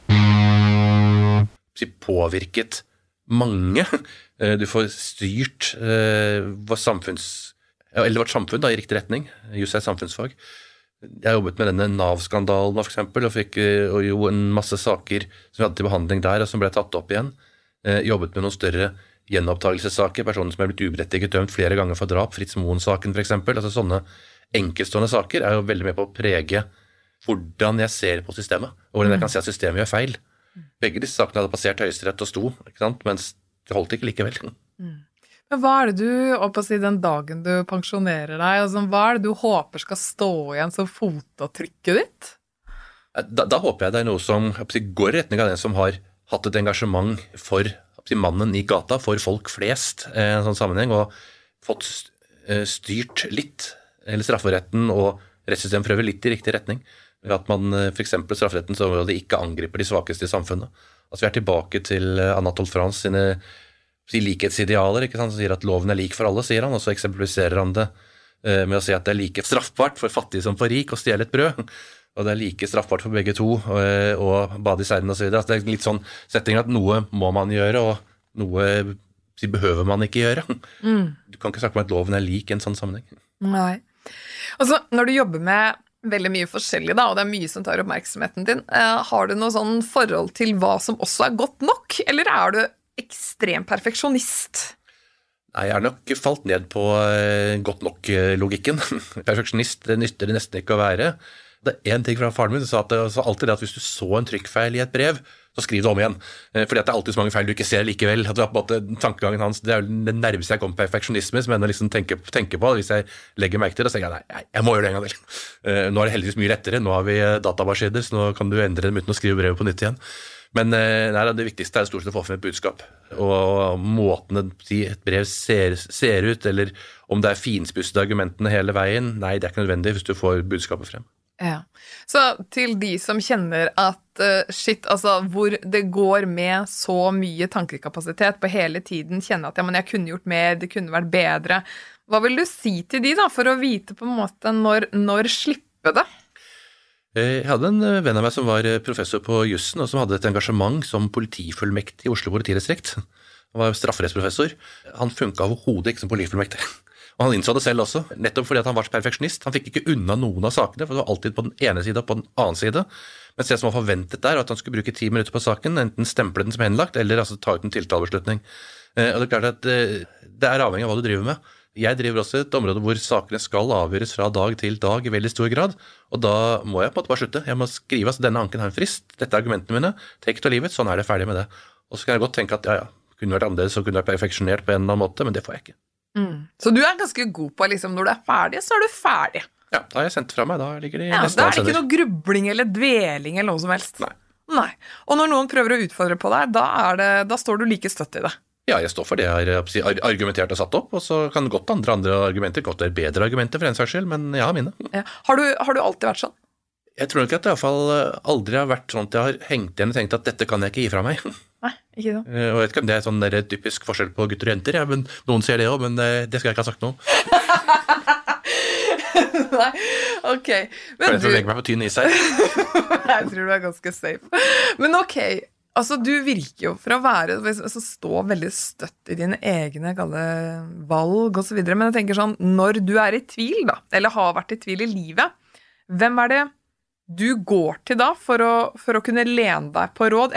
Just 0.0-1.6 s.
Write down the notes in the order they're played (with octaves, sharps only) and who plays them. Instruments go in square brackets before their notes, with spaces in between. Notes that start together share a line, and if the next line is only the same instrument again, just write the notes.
[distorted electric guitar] G#2